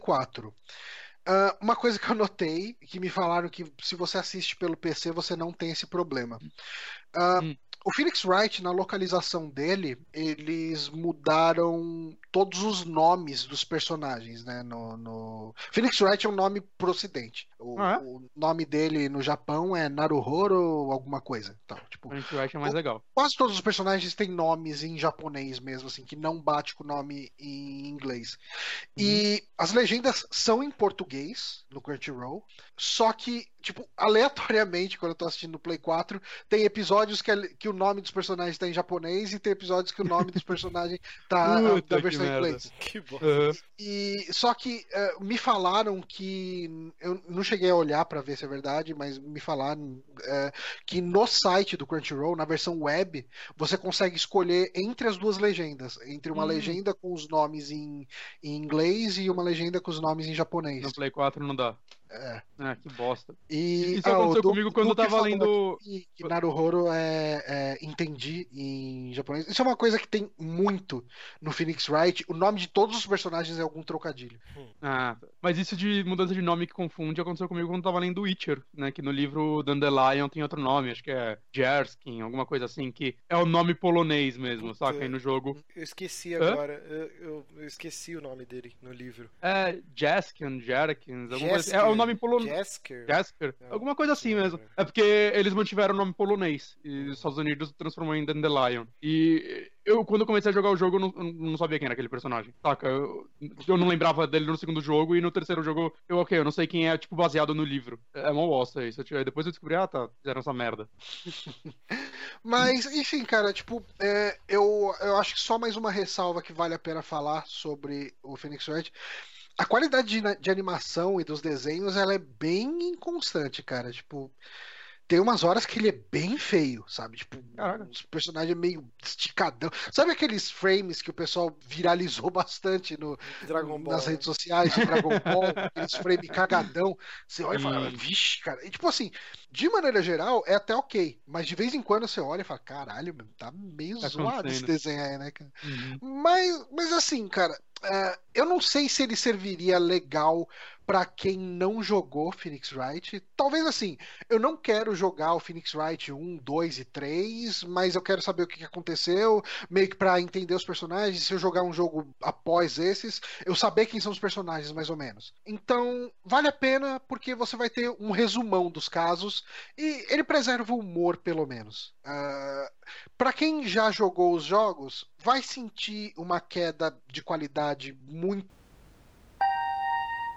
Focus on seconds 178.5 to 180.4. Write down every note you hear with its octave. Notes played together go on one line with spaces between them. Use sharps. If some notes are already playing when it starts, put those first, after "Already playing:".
G5 A#5